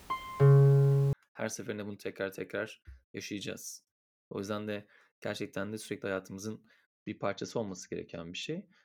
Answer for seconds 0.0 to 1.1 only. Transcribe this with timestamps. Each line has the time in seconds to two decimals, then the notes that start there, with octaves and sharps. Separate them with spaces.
0.10 C6
0.40 C#3